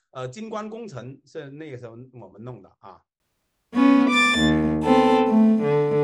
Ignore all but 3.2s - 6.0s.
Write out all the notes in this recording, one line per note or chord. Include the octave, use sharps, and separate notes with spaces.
B3 C#4
D6 A6
D#2
B3 C4 A4
A3
D3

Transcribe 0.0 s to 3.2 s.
呃金关工程是那个时候我们弄的啊。